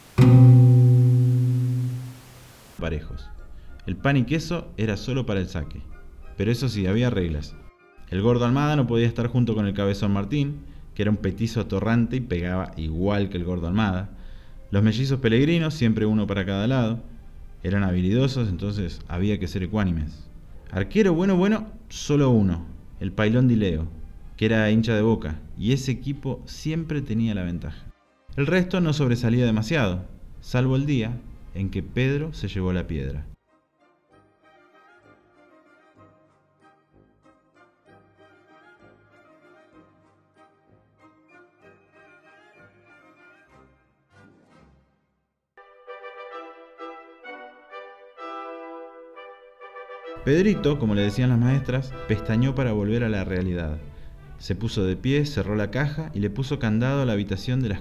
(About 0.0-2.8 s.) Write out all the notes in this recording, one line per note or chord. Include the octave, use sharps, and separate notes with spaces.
B2 C4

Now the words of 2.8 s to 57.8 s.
parejos. El pan y queso era solo para el saque. Pero eso sí, había reglas. El gordo Almada no podía estar junto con el cabezón Martín, que era un petizo atorrante y pegaba igual que el gordo Almada. Los mellizos peregrinos, siempre uno para cada lado, eran habilidosos, entonces había que ser ecuánimes. Arquero bueno, bueno, solo uno, el Pailón Dileo, que era hincha de boca, y ese equipo siempre tenía la ventaja. El resto no sobresalía demasiado, salvo el día en que Pedro se llevó la piedra. Pedrito, como le decían las maestras, pestañó para volver a la realidad. Se puso de pie, cerró la caja y le puso candado a la habitación de las